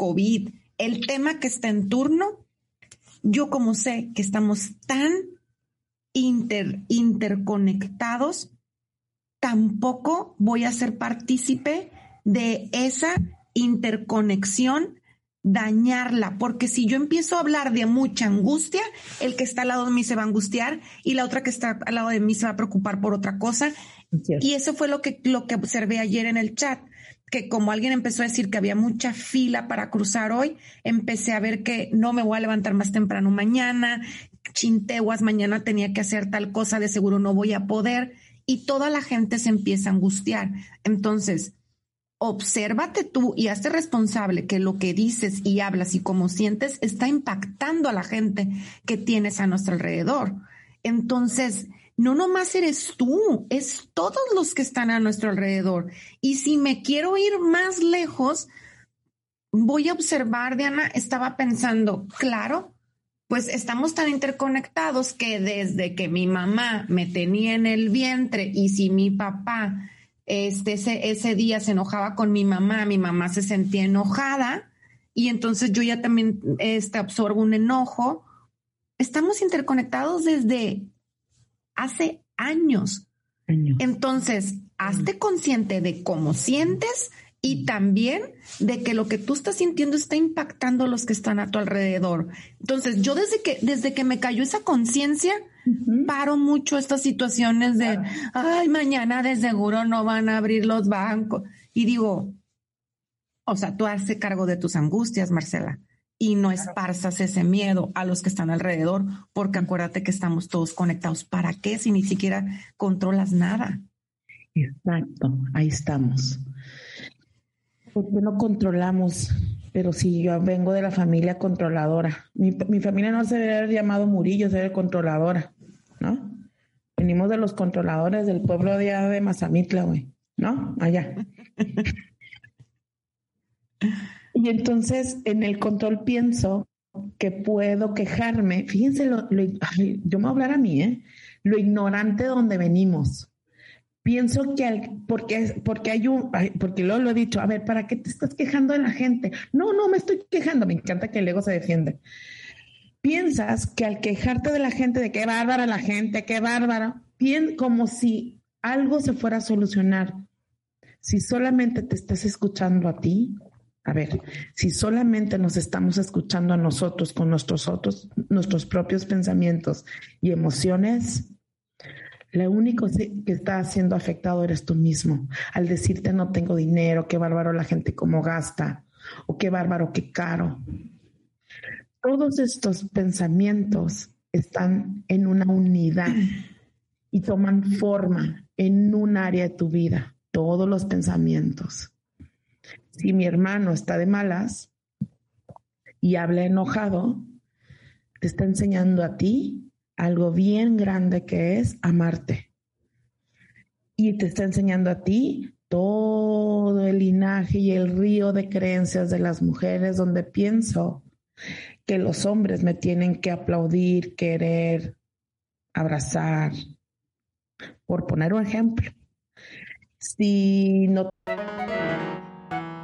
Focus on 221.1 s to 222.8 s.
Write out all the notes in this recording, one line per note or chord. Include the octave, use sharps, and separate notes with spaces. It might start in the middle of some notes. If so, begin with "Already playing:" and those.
F#3 E5
G#3 D#5
G#3
G#3 F#5
A#3 E5
F#3
E3
D#3
E3
F#3
E3 F#5